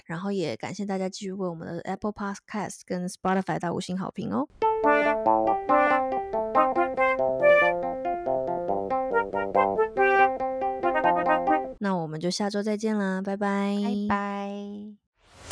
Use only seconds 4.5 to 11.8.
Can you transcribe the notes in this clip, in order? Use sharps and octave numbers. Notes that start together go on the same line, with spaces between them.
A4
A3 D4
A3
A2
G4
C4 D4
C4
G4
A3
C4 D#4
C4 F4
C4 C5
C3
F3 D5
F3
C4
F4
C3
F3
G2
C4
G2 A#4
G2 A#4
G2 C5
A3 A4
C4 G4
C4
C4
G4
C4 F4
D#4
F3 D#4
D#4
C4 D#4
D#4 G4